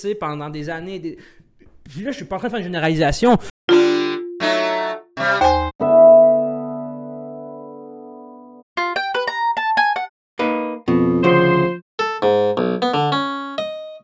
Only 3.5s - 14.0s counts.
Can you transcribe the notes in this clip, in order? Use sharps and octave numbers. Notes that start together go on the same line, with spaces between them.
D3 G3 D4 F4
F#3 A3 D#4
C3 G3
D#2 C5 G#5
D3 B3 E5
F4
G5
B4
A#5
A5
G#5
F#5
A#3 D#4 B4
F2 B2
D2 C#3 F3 C5 C6
A4
G#2
B1
B3
D3
C#4
D#5